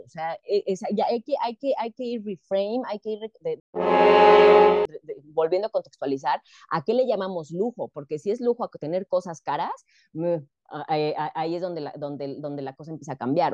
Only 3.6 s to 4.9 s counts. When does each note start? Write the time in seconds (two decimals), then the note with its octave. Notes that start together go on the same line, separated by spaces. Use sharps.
3.76 F2 F#3 G#3 G#4